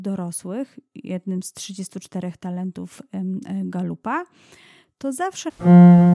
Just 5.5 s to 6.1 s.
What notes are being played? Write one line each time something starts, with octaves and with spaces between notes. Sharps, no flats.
F3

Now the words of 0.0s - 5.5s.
dorosłych, jednym z 34 talentów Galupa, to zawsze